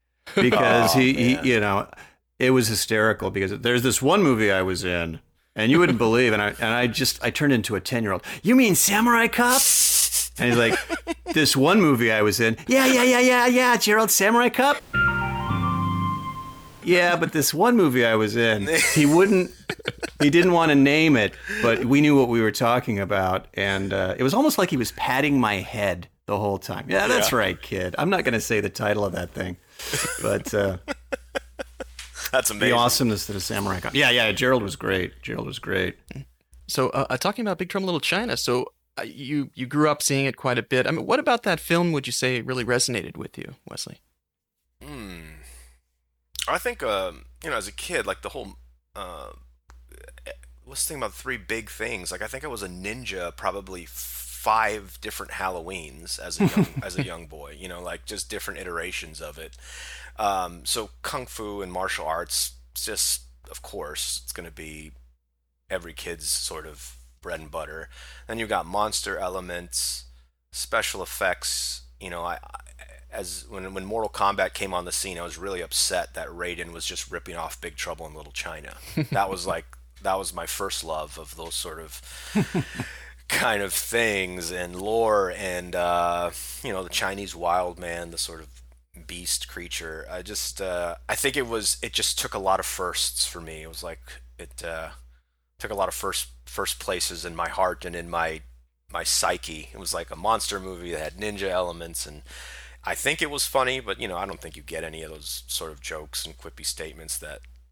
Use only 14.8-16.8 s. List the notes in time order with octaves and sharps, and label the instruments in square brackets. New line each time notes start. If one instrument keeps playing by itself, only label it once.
[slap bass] C2 A#2 G3 [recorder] F6
[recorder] A#5
G5
A#5
C6
[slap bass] G2 D3 F3 C4 [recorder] D6
[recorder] C6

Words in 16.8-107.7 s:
yeah, but this one movie I was in, he wouldn't, he didn't want to name it, but we knew what we were talking about, and uh, it was almost like he was patting my head the whole time. Yeah, that's yeah. right, kid. I'm not going to say the title of that thing, but uh, that's amazing. The awesomeness that a samurai cop. Yeah, yeah. Gerald was great. Gerald was great. So, uh, uh talking about Big Trouble in Little China, so you you grew up seeing it quite a bit. I mean, what about that film would you say really resonated with you, Wesley? Hmm. I think um, you know, as a kid, like the whole. Uh, let's think about three big things. Like I think I was a ninja probably five different Halloweens as a young as a young boy. You know, like just different iterations of it. Um, so kung fu and martial arts, just of course, it's going to be every kid's sort of bread and butter. Then you've got monster elements, special effects. You know, I, I as when when Mortal Kombat came on the scene, I was really upset that Raiden was just ripping off Big Trouble in Little China. that was like that was my first love of those sort of kind of things and lore and uh, you know the Chinese wild man, the sort of beast creature. I just uh, I think it was it just took a lot of firsts for me. It was like it uh, took a lot of first first places in my heart and in my my psyche. It was like a monster movie that had ninja elements and I think it was funny, but you know, I don't think you get any of those sort of jokes and quippy statements that